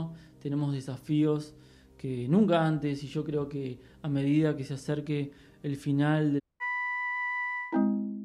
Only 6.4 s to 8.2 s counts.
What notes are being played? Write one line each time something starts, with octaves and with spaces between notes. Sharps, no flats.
B5
G#3 C4 E4